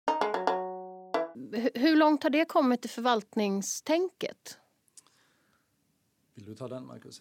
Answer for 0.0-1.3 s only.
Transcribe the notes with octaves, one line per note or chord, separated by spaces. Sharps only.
D#4
G#3
F#3
F#3
E3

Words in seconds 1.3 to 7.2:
hu- hur långt har det kommit i förvaltningstänket? Vill du ta den, Marcus?